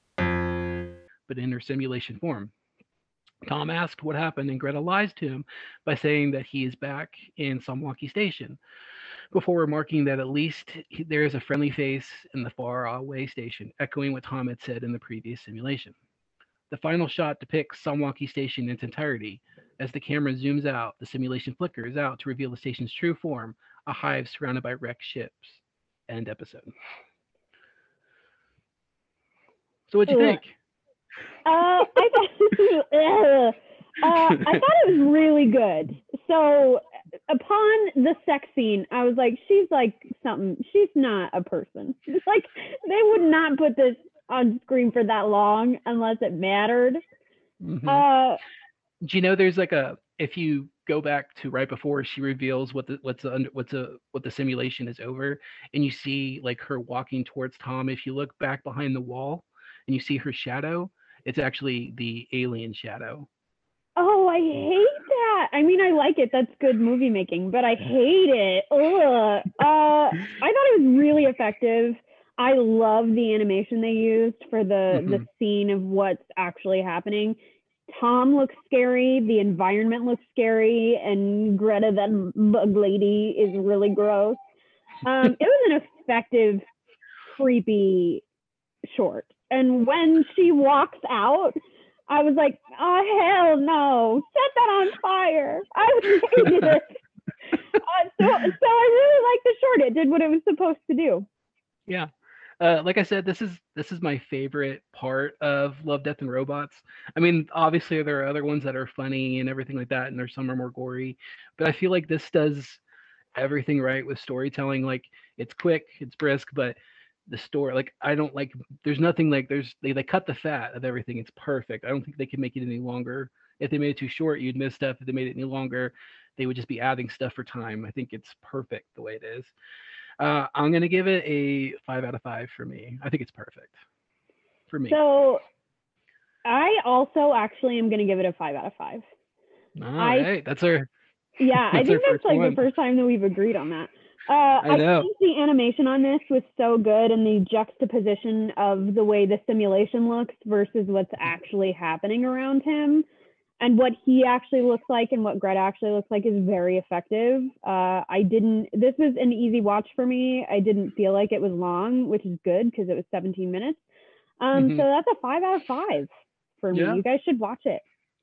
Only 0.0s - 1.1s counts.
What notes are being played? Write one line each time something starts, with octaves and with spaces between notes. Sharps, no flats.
F2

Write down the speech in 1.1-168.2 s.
but in her simulation form. Tom asks what happened, and Greta lies to him by saying that he is back in Saumlaki Station, before remarking that at least there is a friendly face in the far away station, echoing what Tom had said in the previous simulation. The final shot depicts Saumlaki Station in its entirety. As the camera zooms out, the simulation flickers out to reveal the station's true form a hive surrounded by wrecked ships. End episode. So, what'd you oh, Ugh. think? Uh, I thought, uh, I thought it was really good. So, upon the sex scene, I was like, she's like something. She's not a person. Like, they would not put this on screen for that long unless it mattered. Mhm. Uh, Do you know there's like a if you go back to right before she reveals what the what's under what's a what the simulation is over and you see like her walking towards Tom if you look back behind the wall and you see her shadow it's actually the alien shadow oh, I hate that. I mean, I like it. That's good movie making, but I hate it. Ugh. Uh, I thought it was really effective. I love the animation they used for the the Mhm. scene of what's actually happening. Tom looks scary. The environment looks scary, and Greta, that bug lady, is really gross. Um, it was an effective, creepy short. And when she walks out, I was like, "Oh hell no! Set that on fire!" I hated it. Uh, so, so I really liked the short. It did what it was supposed to do. yeah uh, like I said, this is this is my favorite part of Love, Death, and Robots. I mean, obviously there are other ones that are funny and everything like that, and there's some are more gory, but I feel like this does everything right with storytelling. Like it's quick, it's brisk, but the story, like I don't like. There's nothing like there's they they cut the fat of everything. It's perfect. I don't think they can make it any longer. If they made it too short, you'd miss stuff. If they made it any longer, they would just be adding stuff for time. I think it's perfect the way it is. Uh, I'm gonna give it a five out of five for me. I think it's perfect for me. So I also actually am going to give it a five out of five. All I- right, that's our Yeah, I think that's like one. the first time that we've agreed on that. Uh, I, know. think the animation on this was so good, and the juxtaposition of the way the simulation looks versus what's actually happening around him, and what he actually looks like and what Greta actually looks like is very effective. Uh, I didn't. This was an easy watch for me. I didn't feel like it was long, which is good because it was 17 minutes. Um, Mhm. So that's a five out of five for me. Yeah. You guys should watch it.